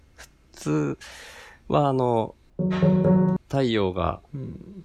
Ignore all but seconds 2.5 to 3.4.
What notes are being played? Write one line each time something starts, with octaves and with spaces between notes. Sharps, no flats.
F#3
F#3
F#3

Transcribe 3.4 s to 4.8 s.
太陽がうん。